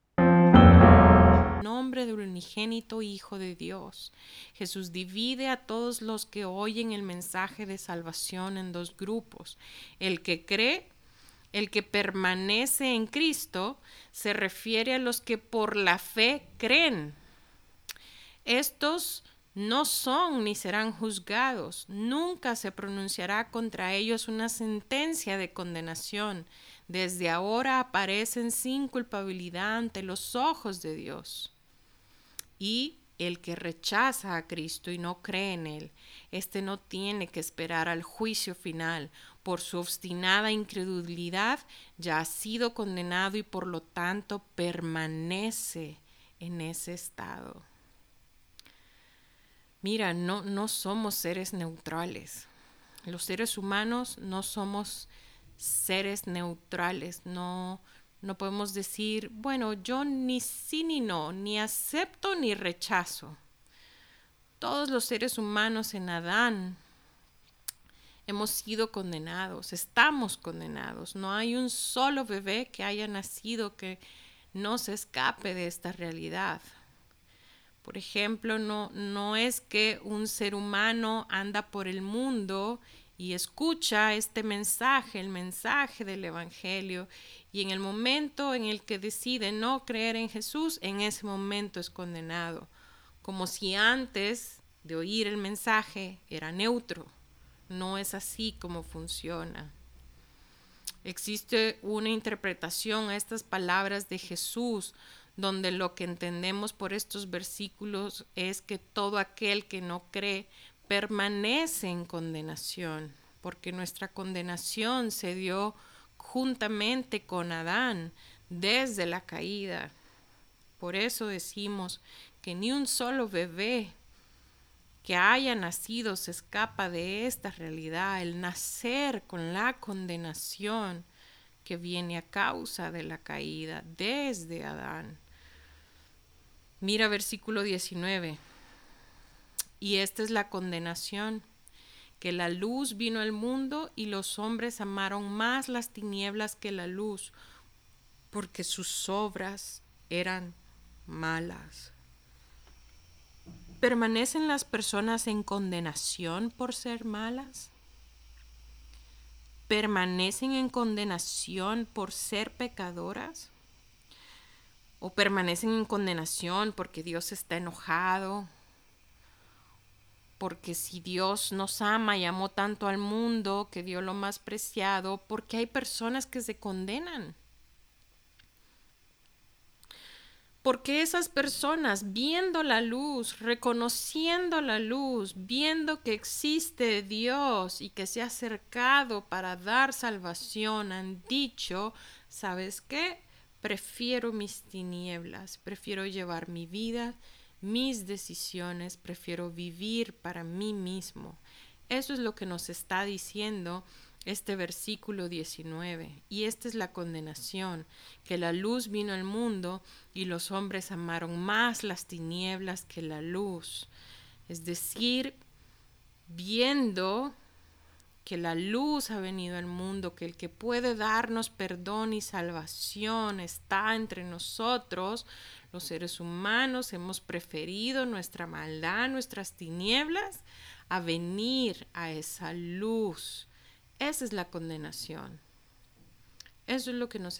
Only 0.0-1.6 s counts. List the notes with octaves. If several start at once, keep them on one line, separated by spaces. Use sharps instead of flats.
F3 C4
D#1 F2 B4 E6 G7
E1 B1 G#6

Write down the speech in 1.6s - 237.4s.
nombre del unigénito Hijo de Dios. Jesús divide a todos los que oyen el mensaje de salvación en dos grupos. El que cree, el que permanece en Cristo, se refiere a los que por la fe creen. Estos no son ni serán juzgados, nunca se pronunciará contra ellos una sentencia de condenación. Desde ahora aparecen sin culpabilidad ante los ojos de Dios. Y el que rechaza a Cristo y no cree en Él, éste no tiene que esperar al juicio final. Por su obstinada incredulidad ya ha sido condenado y por lo tanto permanece en ese estado. Mira, no, no somos seres neutrales. Los seres humanos no somos seres neutrales. No, no podemos decir, bueno, yo ni sí ni no, ni acepto ni rechazo. Todos los seres humanos en Adán hemos sido condenados, estamos condenados. No hay un solo bebé que haya nacido que no se escape de esta realidad. Por ejemplo, no, no es que un ser humano anda por el mundo y escucha este mensaje, el mensaje del Evangelio, y en el momento en el que decide no creer en Jesús, en ese momento es condenado, como si antes de oír el mensaje era neutro. No es así como funciona. Existe una interpretación a estas palabras de Jesús donde lo que entendemos por estos versículos es que todo aquel que no cree permanece en condenación, porque nuestra condenación se dio juntamente con Adán desde la caída. Por eso decimos que ni un solo bebé que haya nacido se escapa de esta realidad, el nacer con la condenación que viene a causa de la caída desde Adán. Mira versículo 19. Y esta es la condenación, que la luz vino al mundo y los hombres amaron más las tinieblas que la luz, porque sus obras eran malas. ¿Permanecen las personas en condenación por ser malas? ¿Permanecen en condenación por ser pecadoras? O permanecen en condenación porque Dios está enojado, porque si Dios nos ama y amó tanto al mundo que dio lo más preciado, porque hay personas que se condenan. Porque esas personas, viendo la luz, reconociendo la luz, viendo que existe Dios y que se ha acercado para dar salvación, han dicho, ¿sabes qué? Prefiero mis tinieblas, prefiero llevar mi vida, mis decisiones, prefiero vivir para mí mismo. Eso es lo que nos está diciendo este versículo 19. Y esta es la condenación, que la luz vino al mundo y los hombres amaron más las tinieblas que la luz. Es decir, viendo que la luz ha venido al mundo, que el que puede darnos perdón y salvación está entre nosotros, los seres humanos hemos preferido nuestra maldad, nuestras tinieblas, a venir a esa luz. Esa es la condenación. Eso es lo que nos